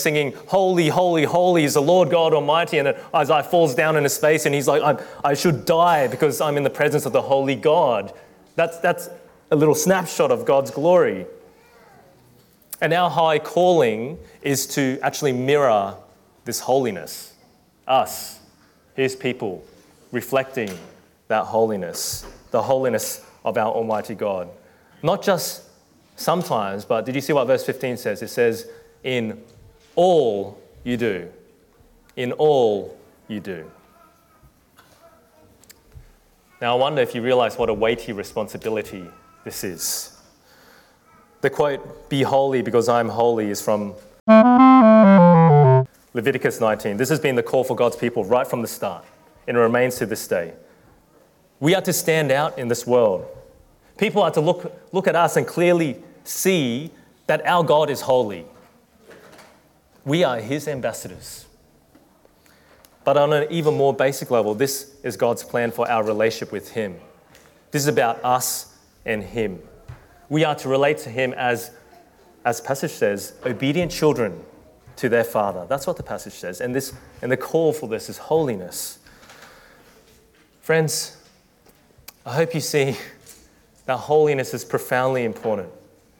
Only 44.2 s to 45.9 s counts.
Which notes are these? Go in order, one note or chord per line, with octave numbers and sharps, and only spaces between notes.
A3
B3
C4
A3
G3
F3
E3
D3
C3